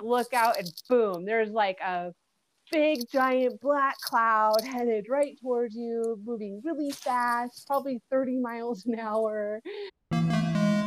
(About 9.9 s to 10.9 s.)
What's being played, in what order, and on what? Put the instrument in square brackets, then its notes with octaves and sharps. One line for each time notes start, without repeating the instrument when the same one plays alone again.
[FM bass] E3 [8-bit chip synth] A#3
[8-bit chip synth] A#3
A3
G#3